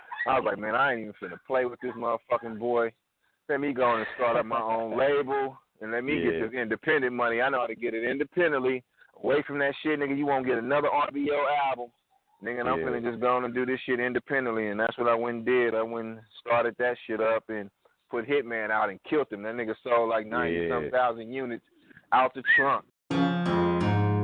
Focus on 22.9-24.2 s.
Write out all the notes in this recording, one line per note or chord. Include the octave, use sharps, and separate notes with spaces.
C#3 F3
F2 G#3
G#2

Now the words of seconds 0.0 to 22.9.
I was like, man, I ain't even finna play with this motherfucking boy. Let me go and start up my own label and let me Yeah. get this independent money. I know how to get it independently. Away from that shit, nigga, you won't get another RBL album. Nigga, and I'm Yeah. finna just go on and do this shit independently. And that's what I went and did. I went and started that shit up and put Hitman out and killed him. That nigga sold like 90 some thousand units out the trunk.